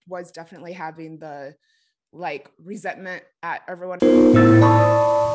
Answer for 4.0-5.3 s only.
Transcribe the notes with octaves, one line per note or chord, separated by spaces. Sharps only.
B3 D#4 F4 A#4 C5
A2 E4 C5 E6 A6
D5 A5 B5 C#6 D#6